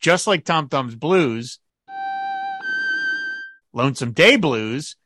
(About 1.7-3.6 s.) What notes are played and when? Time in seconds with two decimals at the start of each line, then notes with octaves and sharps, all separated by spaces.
1.92 G5
2.64 G6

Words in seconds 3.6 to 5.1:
Lonesome Day blues.